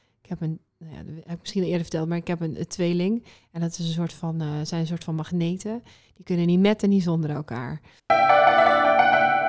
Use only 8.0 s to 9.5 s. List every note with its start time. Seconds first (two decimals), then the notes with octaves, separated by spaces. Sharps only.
8.10 E5 G5
8.29 D5 F#5
8.47 D5 F#5
8.58 E5
8.66 D5 F#5
8.85 G5
8.99 F#5
9.12 E5 G5